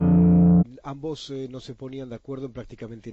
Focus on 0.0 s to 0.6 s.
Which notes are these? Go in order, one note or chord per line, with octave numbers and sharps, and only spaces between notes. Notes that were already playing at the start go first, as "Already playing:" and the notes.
Already playing: F2 D3